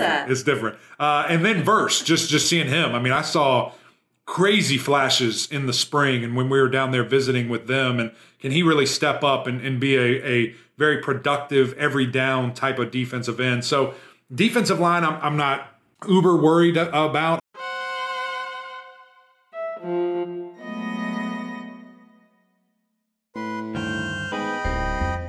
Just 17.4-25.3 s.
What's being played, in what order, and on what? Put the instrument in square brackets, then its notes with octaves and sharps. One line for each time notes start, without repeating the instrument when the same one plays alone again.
[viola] C5 F#5
[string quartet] E5
F3
F#3 G#3 A3 B3 D#5 A#6
[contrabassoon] A2 [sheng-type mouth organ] B4 C6
[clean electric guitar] D2 G2 D#3 [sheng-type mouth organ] C5 F6 G6
[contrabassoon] G#2 [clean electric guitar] B3 G#4 B4 [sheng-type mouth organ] D#5 G5 B5
[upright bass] D1 [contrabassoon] C2 [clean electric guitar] C4
[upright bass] F2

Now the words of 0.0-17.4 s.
that. It's different. Uh, and then Verse, just just seeing him. I mean, I saw crazy flashes in the spring and when we were down there visiting with them. And can he really step up and, and be a, a very productive, every down type of defensive end? So, defensive line, I'm, I'm not uber worried about.